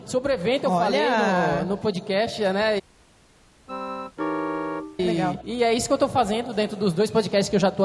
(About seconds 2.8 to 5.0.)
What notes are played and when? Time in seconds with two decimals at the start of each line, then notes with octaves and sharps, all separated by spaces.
3.69 G3 C4 E6
4.18 E3 D#4 G4 A#4 C#5 D6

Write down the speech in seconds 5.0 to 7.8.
E, Legal. e é isso que eu tô fazendo dentro dos dois podcasts que eu já tô